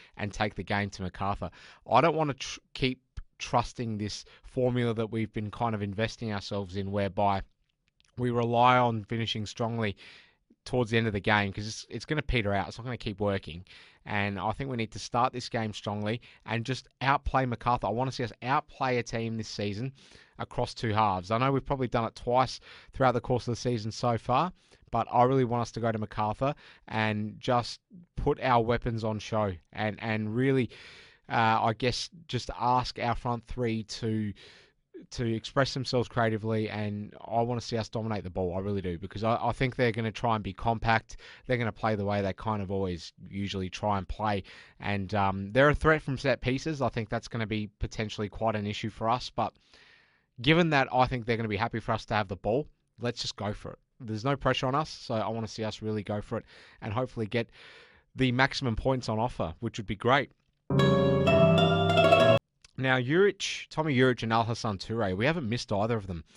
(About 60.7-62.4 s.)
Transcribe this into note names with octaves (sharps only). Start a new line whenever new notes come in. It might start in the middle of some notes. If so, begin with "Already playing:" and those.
Already playing: F2 C#3 G3
C#5
G2 E3 G3 E5
F5
F5
E5
C#5
E5
A#2 C#5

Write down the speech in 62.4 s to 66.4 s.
Now, Juric, Tommy Juric and Alhassan Toure, we haven't missed either of them.